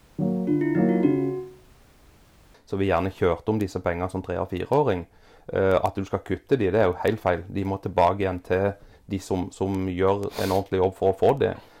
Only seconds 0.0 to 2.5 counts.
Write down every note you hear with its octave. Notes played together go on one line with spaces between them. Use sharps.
F#3 A#3
D3 F4
E4
F#3 A#3 D#4
F4
C#3 F#4